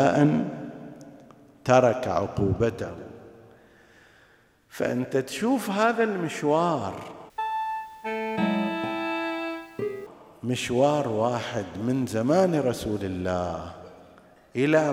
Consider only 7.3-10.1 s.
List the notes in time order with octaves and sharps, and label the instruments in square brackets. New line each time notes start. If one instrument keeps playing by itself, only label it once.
[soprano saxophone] A5
[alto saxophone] A3 [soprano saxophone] A5
[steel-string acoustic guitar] F#3 G#3 D#5 [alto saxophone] E4
[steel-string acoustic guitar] G5 G#5
G4 G#4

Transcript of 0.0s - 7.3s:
أن ترك عقوبته. فأنت تشوف هذا المشوار